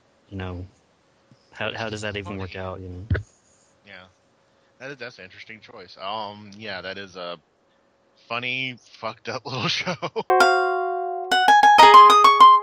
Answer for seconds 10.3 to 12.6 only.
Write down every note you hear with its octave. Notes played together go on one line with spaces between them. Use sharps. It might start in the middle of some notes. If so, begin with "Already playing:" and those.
Already playing: F#4 C5
F5
F#5
G#5
G#5
G#4 D#5 A#5
C6
D#6
C#6
C6